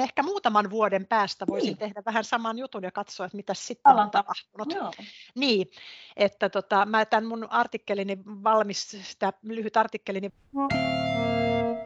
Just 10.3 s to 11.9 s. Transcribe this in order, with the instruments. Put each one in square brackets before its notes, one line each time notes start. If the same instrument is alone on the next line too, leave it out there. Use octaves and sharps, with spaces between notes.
[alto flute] C#4
[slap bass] D1 C4 [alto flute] E5 [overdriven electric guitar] F5
[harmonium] A#3